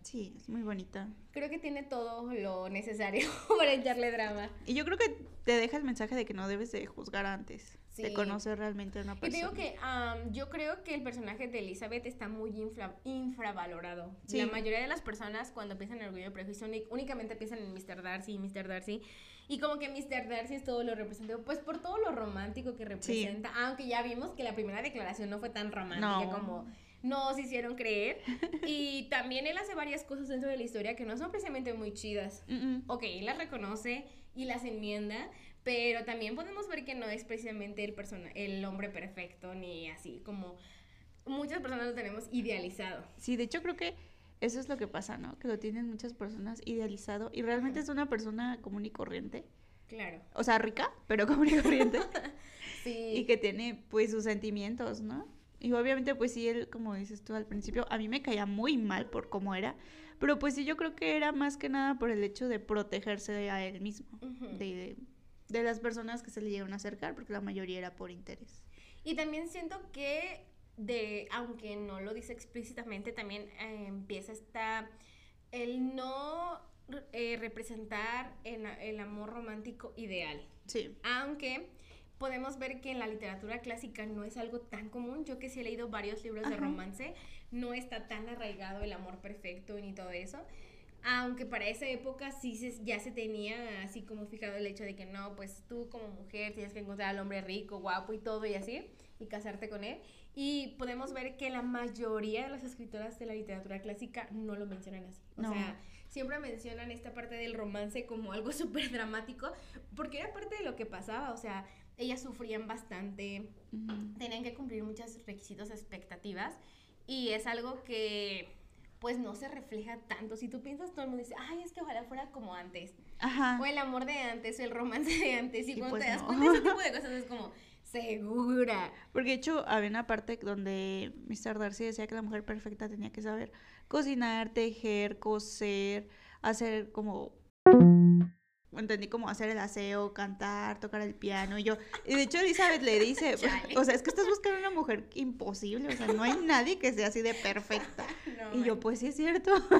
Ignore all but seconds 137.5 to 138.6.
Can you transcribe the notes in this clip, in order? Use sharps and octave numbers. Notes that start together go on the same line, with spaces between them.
F#4
B3
F3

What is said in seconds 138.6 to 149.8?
entendí como hacer el aseo, cantar, tocar el piano. Y yo, y de hecho Elizabeth le dice, o sea, es que estás buscando una mujer imposible, o sea, no hay nadie que sea así de perfecta. No, y yo, pues sí es cierto.